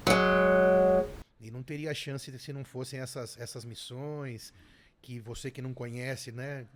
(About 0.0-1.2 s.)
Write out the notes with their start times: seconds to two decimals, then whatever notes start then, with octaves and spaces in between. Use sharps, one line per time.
0.07 F#3 G#3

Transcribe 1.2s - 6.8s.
E não teria chance se não fossem essas, essas missões que você que não conhece, né?